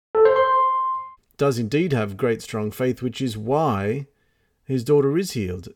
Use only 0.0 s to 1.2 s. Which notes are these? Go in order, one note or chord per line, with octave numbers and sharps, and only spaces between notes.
A4
C5
C6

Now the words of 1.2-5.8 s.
does indeed have great strong faith, which is why his daughter is healed.